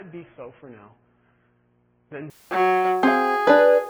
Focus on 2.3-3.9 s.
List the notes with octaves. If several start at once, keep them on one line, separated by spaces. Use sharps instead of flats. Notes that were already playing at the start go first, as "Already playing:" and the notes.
F#3
C4 G#4 F5
D4 B4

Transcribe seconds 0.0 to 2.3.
it be so for now, that in